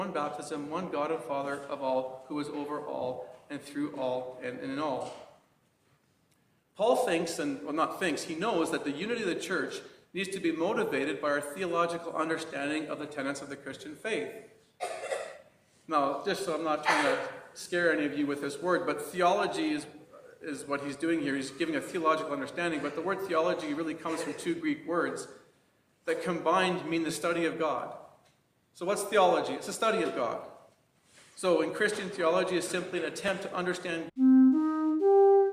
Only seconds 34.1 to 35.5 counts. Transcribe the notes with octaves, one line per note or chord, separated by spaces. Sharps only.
C4
D#4
G4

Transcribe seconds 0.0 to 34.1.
one baptism, one God and Father of all, who is over all and through all and in all. Paul thinks, and well, not thinks, he knows that the unity of the church needs to be motivated by our theological understanding of the tenets of the Christian faith. Now, just so I'm not trying to scare any of you with this word, but theology is is what he's doing here. He's giving a theological understanding, but the word theology really comes from two Greek words that combined mean the study of God. So, what's theology? It's the study of God. So, in Christian theology, is simply an attempt to understand